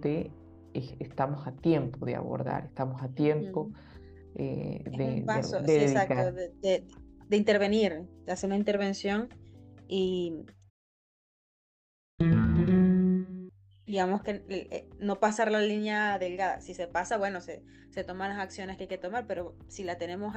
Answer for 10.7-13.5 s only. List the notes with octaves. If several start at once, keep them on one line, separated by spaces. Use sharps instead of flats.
E3
A2
E2
F3
F#3